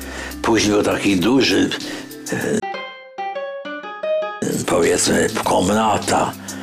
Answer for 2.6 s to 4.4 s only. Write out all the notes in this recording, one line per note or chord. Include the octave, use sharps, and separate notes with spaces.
G4
C5
G4
C#5
D4
G#4
D#5
G#4